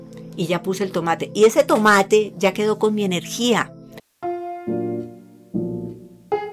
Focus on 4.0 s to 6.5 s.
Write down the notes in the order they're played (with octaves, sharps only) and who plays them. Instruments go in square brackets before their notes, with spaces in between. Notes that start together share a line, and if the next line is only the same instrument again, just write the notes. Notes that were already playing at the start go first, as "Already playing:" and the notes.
[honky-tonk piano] F4
[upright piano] A#2 F#3 A#3 D4
B1 A#2 F3
[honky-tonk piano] G#4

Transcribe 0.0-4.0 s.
Y ya puse el tomate. Y ese tomate ya quedó con mi energía